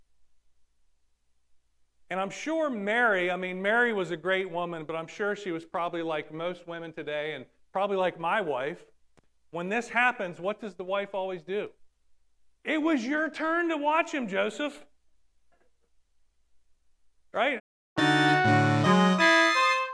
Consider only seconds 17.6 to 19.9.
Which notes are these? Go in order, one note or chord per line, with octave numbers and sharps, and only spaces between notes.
D3 D#4 F#4 A6
A2 D3
F#3 G#3 D#5
E4 D#6 A6 C7
C5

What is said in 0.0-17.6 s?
and I'm sure Mary, I mean, Mary was a great woman, but I'm sure she was probably like most women today and probably like my wife. When this happens, what does the wife always do? It was your turn to watch him, Joseph. Right?